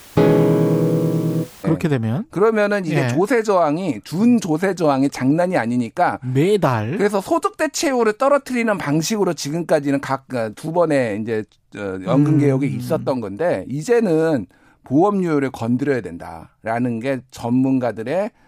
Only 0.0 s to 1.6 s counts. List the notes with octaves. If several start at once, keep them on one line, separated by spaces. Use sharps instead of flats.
B2 D#3 E3 G#3 C#4 G#4